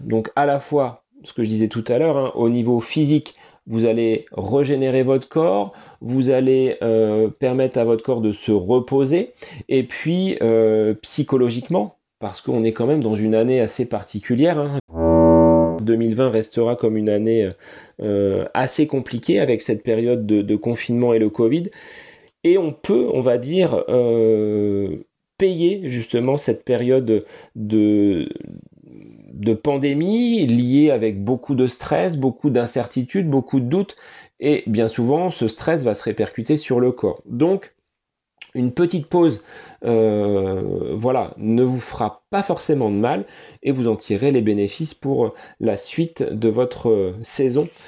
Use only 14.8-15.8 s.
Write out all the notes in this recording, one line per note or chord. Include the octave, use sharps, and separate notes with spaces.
E2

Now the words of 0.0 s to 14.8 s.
Donc à la fois, ce que je disais tout à l'heure, hein, au niveau physique, vous allez régénérer votre corps, vous allez euh, permettre à votre corps de se reposer, et puis euh, psychologiquement, parce qu'on est quand même dans une année assez particulière.